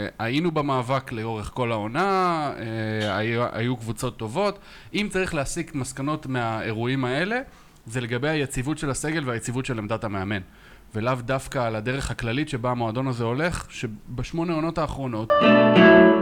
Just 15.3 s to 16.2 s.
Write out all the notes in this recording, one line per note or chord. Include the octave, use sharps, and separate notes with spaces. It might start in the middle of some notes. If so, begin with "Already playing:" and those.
Already playing: D5
B2 A3 D4
F#3 A3 E4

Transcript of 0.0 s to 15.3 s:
היינו במאבק לאורך כל העונה, uh, היו, היו קבוצות טובות. אם צריך להסיק מסקנות מהאירועים האלה, זה לגבי היציבות של הסגל והיציבות של עמדת המאמן. ולאו דווקא על הדרך הכללית שבה המועדון הזה הולך, שבשמונה העונות האחרונות